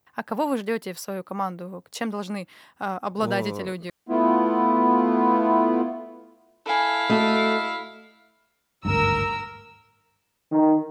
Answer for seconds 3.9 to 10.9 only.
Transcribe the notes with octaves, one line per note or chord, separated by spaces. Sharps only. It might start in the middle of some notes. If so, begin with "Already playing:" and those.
A3 B3 E4 F4
E4 A4 F5 G#5
A3 F#4 A4 D#5 E5
G#1 D2 G2 A#4 E6
D#3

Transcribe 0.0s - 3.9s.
А кого вы ждете в свою команду? Чем должны а, обладать эти люди?